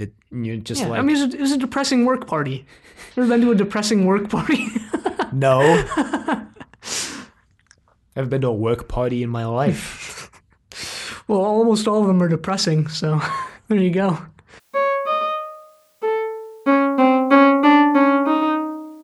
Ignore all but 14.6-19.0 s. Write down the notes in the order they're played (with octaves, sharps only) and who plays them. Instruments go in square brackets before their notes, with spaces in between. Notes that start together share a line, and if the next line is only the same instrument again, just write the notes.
[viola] C#5
D#5
A4
C#4
C4
C#4
D4
C#4
D#4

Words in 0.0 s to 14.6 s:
It, you're just Yeah, like, I mean, it was, a, it was a depressing work party. Ever been to a depressing work party? no. I've been to a work party in my life. well, almost all of them are depressing. So there you go.